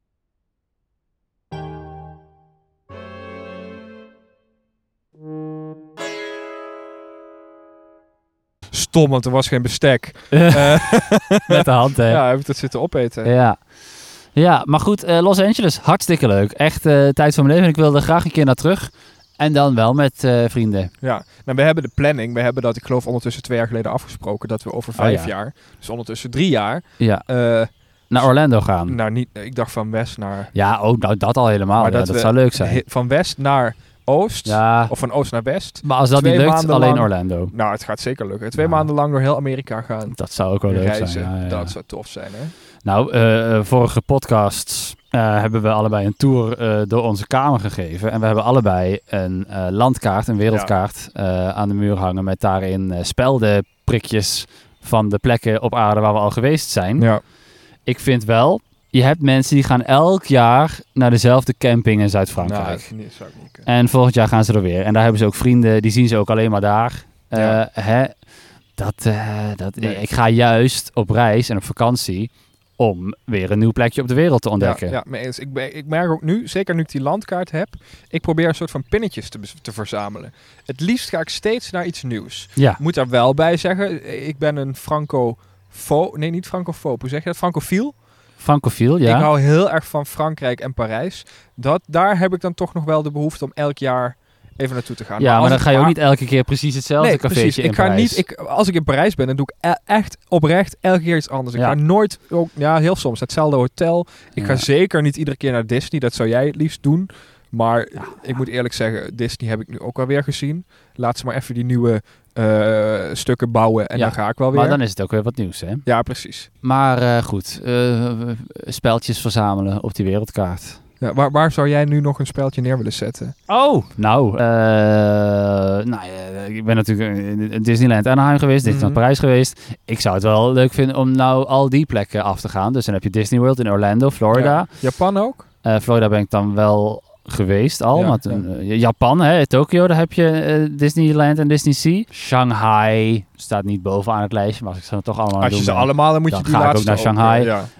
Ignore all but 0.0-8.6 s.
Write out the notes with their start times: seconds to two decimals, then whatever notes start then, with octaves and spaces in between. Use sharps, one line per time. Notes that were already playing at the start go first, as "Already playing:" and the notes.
1.51 D#2 A2 D#3 G4 G5 G#5
2.90 F#2 A3 G4 C5 C#5
5.15 D#3
5.97 G#3 E4 C#5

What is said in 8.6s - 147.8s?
Stom, want er was geen bestek. Eh, Met de hand, hè. ja, heb ik dat zitten opeten. Ja. Ja, maar goed, eh, Los Angeles, hartstikke leuk. Echt eh, tijd van mijn leven. Ik wilde graag een keer naar terug. En dan wel met vrienden. Ja, nou, we hebben de planning. We hebben dat, ik geloof, ondertussen twee jaar geleden afgesproken. Dat we over vijf Oh, ja. jaar, dus ondertussen drie jaar, Ja, naar Orlando gaan. nou niet, ik dacht van west naar... Ja, ook nou, dat al helemaal. Maar ja, dat dat we- zou leuk zijn. Van west naar oost, Ja, of van oost naar west. maar als dat twee niet lukt, alleen lang- Orlando. Nou, het gaat zeker lukken. Twee Ja. maanden lang door heel Amerika gaan Dat zou ook wel leuk reizen. zijn. Ja. Dat zou tof zijn, hè? Nou, eh, eh, vorige podcasts eh, hebben we allebei een tour door onze kamer gegeven. En we hebben allebei een landkaart, een wereldkaart aan de muur hangen. Met daarin speldenprikjes van de plekken op aarde waar we al geweest zijn. Ja. Ik vind wel, je hebt mensen die gaan elk jaar naar dezelfde camping in Zuid-Frankrijk. Nou. En volgend jaar gaan ze er weer. En daar hebben ze ook vrienden, die zien ze ook alleen maar daar. Eh, Ja. hè? Dat, eh, dat, Nee. Ik ga juist op reis en op vakantie om weer een nieuw plekje op de wereld te ontdekken. Ja, ja eens. Ik, ik merk ook nu, zeker nu ik die landkaart heb, ik probeer een soort van pinnetjes te, te verzamelen. Het liefst ga ik steeds naar iets nieuws. Ja. Moet daar wel bij zeggen, ik ben een franco nee niet francofoob, hoe zeg je dat? Francofiel. Francofiel, ja. Ik hou heel erg van Frankrijk en Parijs. Dat, daar heb ik dan toch nog wel de behoefte om elk jaar even naartoe te gaan. ja, maar, dan ga je ook niet elke keer precies hetzelfde Nee, cafeetje precies. in Ik ga Parijs. niet, ik, als ik in Parijs ben, dan doe ik e- echt oprecht elke keer iets anders. Ik ga nooit, ook, ja, heel soms hetzelfde hotel. Ik ga zeker niet iedere keer naar Disney. Dat zou jij het liefst doen. Maar ik moet eerlijk zeggen, Disney heb ik nu ook alweer gezien. Laat ze maar even die nieuwe eh, stukken bouwen en Ja, dan ga ik wel weer. Maar dan is het ook weer wat nieuws, hè? Ja, precies. Maar eh, goed, eh, speltjes verzamelen op die wereldkaart. Ja, waar, waar zou jij nu nog een speltje neer willen zetten? Oh, nou, nou ja, ik ben natuurlijk in Disneyland Anaheim geweest, Disneyland Mhm. Parijs geweest. Ik zou het wel leuk vinden om nou al die plekken af te gaan. Dus dan heb je Disney World in Orlando, Florida. Ja. Japan ook? Florida ben ik dan wel geweest al. Ja, ja. eh, Japan, hè, Tokio, daar heb je eh, Disneyland en Disney Sea. Shanghai staat niet bovenaan het lijstje, maar als ik ze toch allemaal Als je ze allemaal, dan moet dan je die ga ik ook laatste naar Shanghai. ja.